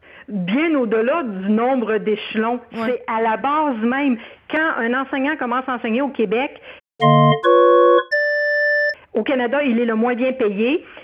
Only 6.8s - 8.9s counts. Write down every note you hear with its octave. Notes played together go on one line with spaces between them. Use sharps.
D3 A#3 D#5 F5 C6
F4 B4 C#5 C#6
D5 A6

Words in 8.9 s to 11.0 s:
au Canada, il est le moins bien payé.